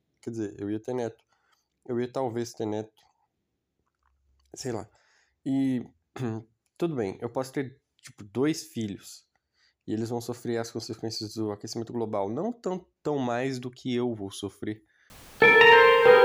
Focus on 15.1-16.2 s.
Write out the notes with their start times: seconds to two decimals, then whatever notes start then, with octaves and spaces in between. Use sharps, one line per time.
15.42 A4 A#4
15.61 A#5
15.72 C5
16.05 G4 G#4 A#4 B4